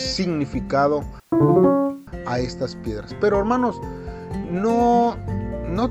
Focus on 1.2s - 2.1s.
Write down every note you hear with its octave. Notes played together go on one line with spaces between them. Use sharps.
E4
D3
F3
F#3
C#4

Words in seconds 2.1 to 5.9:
a estas piedras. Pero hermanos, no, no